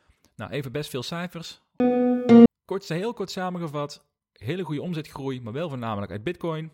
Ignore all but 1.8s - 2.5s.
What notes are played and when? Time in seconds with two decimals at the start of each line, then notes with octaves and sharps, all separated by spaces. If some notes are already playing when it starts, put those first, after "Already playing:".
Already playing: B3
2.29 A#3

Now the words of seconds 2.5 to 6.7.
Kort, heel kort samengevat, hele goede omzetgroei, maar wel voornamelijk uit Bitcoin.